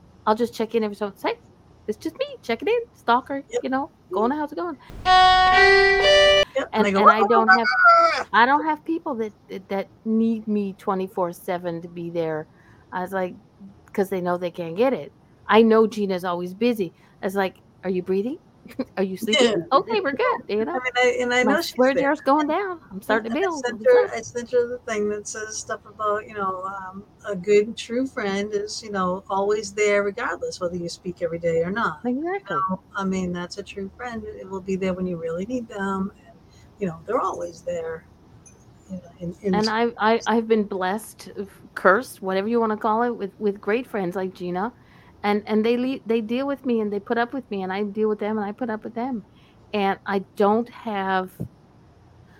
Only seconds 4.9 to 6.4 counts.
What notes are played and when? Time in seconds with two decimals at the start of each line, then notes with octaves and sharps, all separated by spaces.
5.06 F#4
5.54 G4
6.02 D5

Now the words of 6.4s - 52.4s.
Yep. And, and go, I don't have! I don't have people that that- need me 24/7 to be there. I was like cuz they know they can't get it. I know Gina's always busy. It's like, "Are you breathing? Are you sleeping? Yeah. Okay, we're good." You I know. mean, I, and I My know she's there. jar's going down. I'm starting to I build. sent her, I sent her the thing that says stuff about, you know, um, a good and true friend is, you know, always there regardless whether you speak every day or not. Exactly. I mean, that's a true friend. It will be there when you really need them. And, you know, they're always there. You know, in, in And I, I I've been blessed, cursed, whatever you want to call it, with with great friends like Gina, and and they they deal with me and they put up with me and I deal with them and I put up with them, and I don't have.